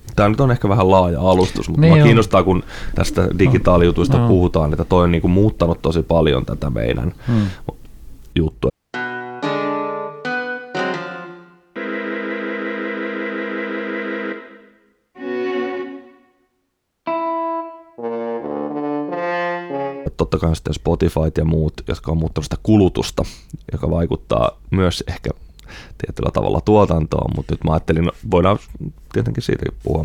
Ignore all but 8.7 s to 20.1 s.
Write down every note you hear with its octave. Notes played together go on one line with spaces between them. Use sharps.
B2
D3 G#3 D4
B3
F#3 G#3 C4
F3
G#3 C4 E4 A#4 B4
B3 C#4 F#4
E4
A#2
D2
D3
F3
C#3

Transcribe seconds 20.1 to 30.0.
Että totta kai sitten Spotify ja muut, jotka on muuttanut sitä kulutusta, joka vaikuttaa myös ehkä tietyllä tavalla tuotantoon, mutta nyt mä ajattelin, no, voidaan tietenkin siitäkin puhua.